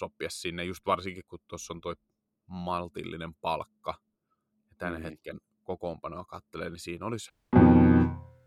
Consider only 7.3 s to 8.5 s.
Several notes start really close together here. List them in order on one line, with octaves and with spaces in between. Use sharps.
B2 F2 D#3 B3